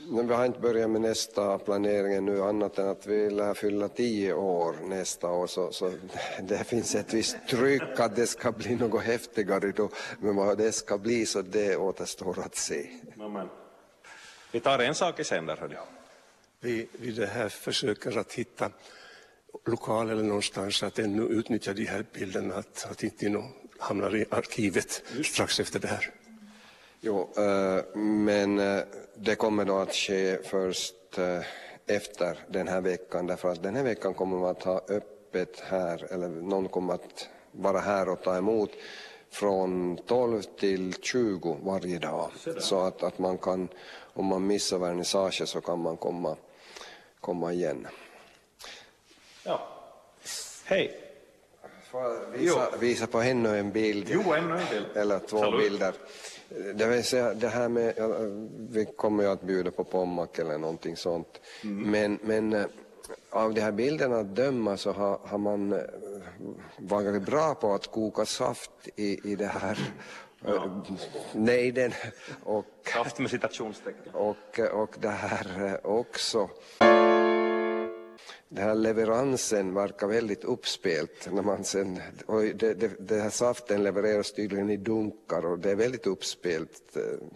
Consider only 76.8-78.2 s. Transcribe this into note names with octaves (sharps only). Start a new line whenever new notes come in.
A3 F4 C#5 D5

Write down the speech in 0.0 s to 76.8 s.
Men vi har inte börjat med nästa planering nu annat än att vi lär fylla tio år nästa år så, så det finns ett visst tryck att det ska bli något häftigare då. Men vad det ska bli så det återstår att se. Amen. Vi tar en sak i sänder. hörni. Vi, vi det här försöker att hitta lokaler eller någonstans att ännu utnyttja de här bilderna, att, att inte nå, hamnar i arkivet strax efter det här. Jo, eh, men eh, det kommer då att ske först eh, efter den här veckan därför att den här veckan kommer man att ha öppet här eller någon kommer att vara här och ta emot från 12 till 20 varje dag. Så att, att man kan, om man missar vernissage så kan man komma, komma igen. Ja. Hej. Får jag visa, visa på ännu en bild? Jo, ännu en bild. Eller två Salut. bilder. Det vill säga, det här med, vi kommer ju att bjuda på pommack eller någonting sånt. Mm. Men, men eh, av de här bilderna att döma så har, har man eh, varit bra på att koka saft i, i det här ja. nejden. Och, Saft med citationstecken. och, och det här eh, också.